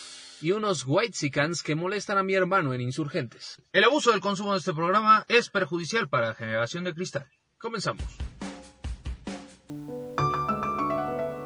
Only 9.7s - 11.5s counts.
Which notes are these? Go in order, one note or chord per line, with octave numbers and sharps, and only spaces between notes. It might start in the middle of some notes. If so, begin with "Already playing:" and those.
Already playing: D3
B3
D2 D6
D6
G#3 E6
D6
D3 C#6
E5
F#5
B3
E5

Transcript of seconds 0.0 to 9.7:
y unos whitesicans que molestan a mi hermano en Insurgentes. El abuso del consumo de este programa es perjudicial para la generación de cristal. Comenzamos.